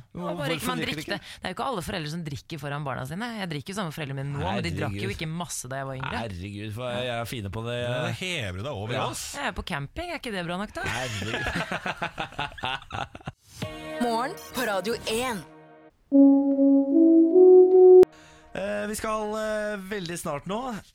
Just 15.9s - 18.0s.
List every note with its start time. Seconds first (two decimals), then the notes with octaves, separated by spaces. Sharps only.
16.13 C#4
16.54 C#4
16.93 E4
17.33 F#4
17.73 F#4